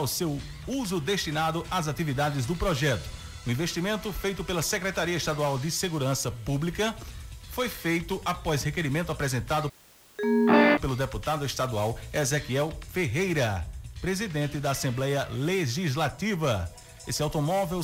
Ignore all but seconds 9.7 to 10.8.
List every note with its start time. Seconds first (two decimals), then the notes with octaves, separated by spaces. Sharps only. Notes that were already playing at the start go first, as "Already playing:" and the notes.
10.19 A#3 G#4
10.49 B1 D4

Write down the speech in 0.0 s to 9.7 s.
o seu uso destinado às atividades do projeto. O investimento feito pela Secretaria Estadual de Segurança Pública foi feito após requerimento apresentado